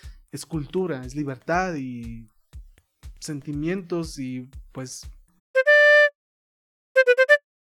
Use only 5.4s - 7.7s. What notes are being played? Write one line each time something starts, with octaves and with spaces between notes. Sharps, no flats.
C5
D5
C5
B4
C5
D5